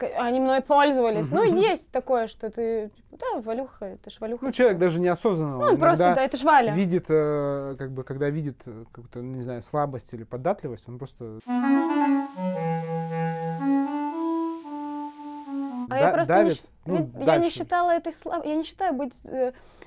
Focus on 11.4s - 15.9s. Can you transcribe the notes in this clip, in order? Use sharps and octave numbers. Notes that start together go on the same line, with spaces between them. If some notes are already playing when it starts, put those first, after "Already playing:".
B3
C#4
E4
D4
C#4
F#3
E3
E3
E3
E3
C#4
D4
E4
D4
D4
C#4
B3